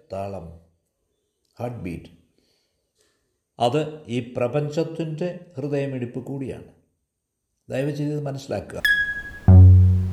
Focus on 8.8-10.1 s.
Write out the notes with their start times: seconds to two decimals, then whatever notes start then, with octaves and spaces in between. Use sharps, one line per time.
8.85 G#6
9.48 F#2